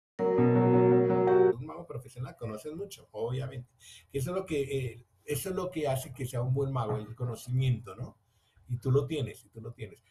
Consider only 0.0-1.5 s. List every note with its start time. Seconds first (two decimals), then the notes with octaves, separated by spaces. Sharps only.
0.19 F#3 A#4
0.38 B2
0.55 F#3
0.73 F#3
0.91 F#3
1.10 F#3
1.27 F#4 G4